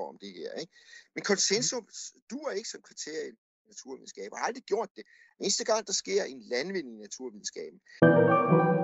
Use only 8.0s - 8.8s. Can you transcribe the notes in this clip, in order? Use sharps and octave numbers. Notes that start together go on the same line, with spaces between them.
A#2 E3 B3 D5 G6
A#4
C#5 G5 D6
D#3 E3 F#3 B4
G5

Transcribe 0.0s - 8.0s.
om det her, ikke? Men konsensus du er ikke som kriterie i naturvidenskab. og har aldrig gjort det. Eneste gang, der sker en landvinding i naturvidenskaben,